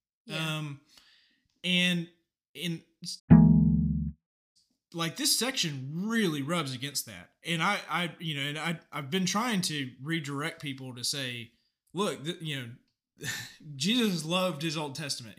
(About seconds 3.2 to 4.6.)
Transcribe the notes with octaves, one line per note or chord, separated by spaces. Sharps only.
D2 E3 G#3 A#3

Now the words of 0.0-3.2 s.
Yeah. Um, and in